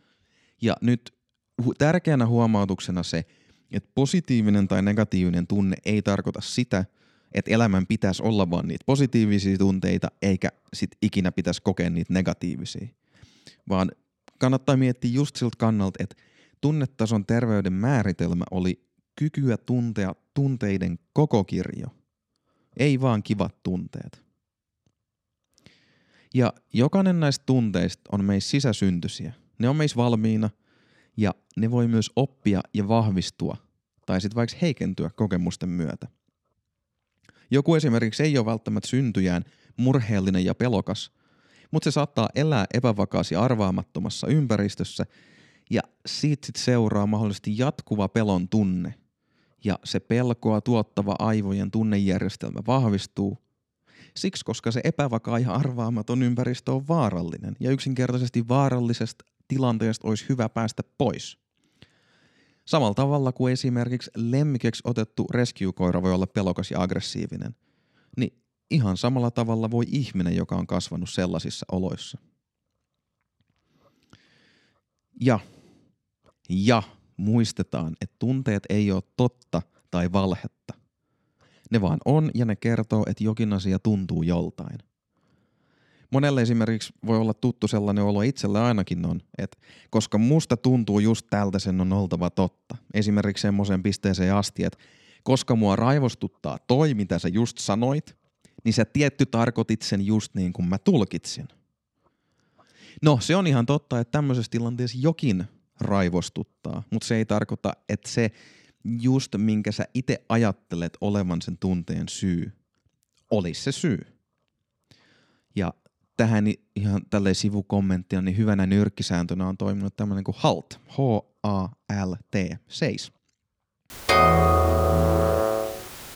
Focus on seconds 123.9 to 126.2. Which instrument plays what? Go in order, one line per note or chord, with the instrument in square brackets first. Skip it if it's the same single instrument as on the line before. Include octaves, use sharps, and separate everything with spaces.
[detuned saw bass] E2 [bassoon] A2 [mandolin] F#4 C5 D#5